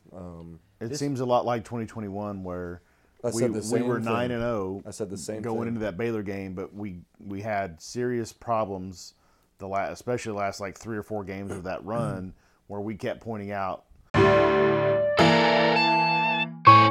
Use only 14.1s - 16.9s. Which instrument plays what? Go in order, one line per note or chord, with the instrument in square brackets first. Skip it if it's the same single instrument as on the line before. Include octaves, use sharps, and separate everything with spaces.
[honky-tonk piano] D2 A2 G3 [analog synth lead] D5
[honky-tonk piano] E3 A#3 [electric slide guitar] A4 A#4
[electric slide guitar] A5
[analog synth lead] A2 [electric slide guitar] C5 C#5 G#5 [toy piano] C#6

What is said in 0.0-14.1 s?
Um, It This- seems a lot like 2021, where I we, said the we were nine and zero. I said the same going thing. into that Baylor game, but we we had serious problems the last, especially the last like three or four games of that run, where we kept pointing out